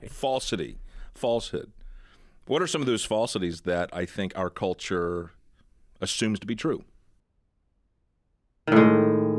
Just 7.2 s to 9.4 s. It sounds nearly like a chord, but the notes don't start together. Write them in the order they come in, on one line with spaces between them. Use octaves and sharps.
D#3 A2 G#3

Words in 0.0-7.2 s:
Right. Falsity, falsehood. What are some of those falsities that I think our culture assumes to be true?